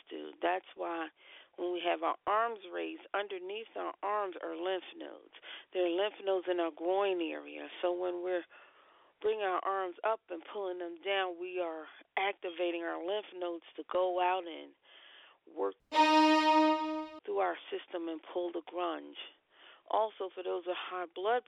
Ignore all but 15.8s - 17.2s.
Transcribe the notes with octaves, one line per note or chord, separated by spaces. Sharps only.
D#4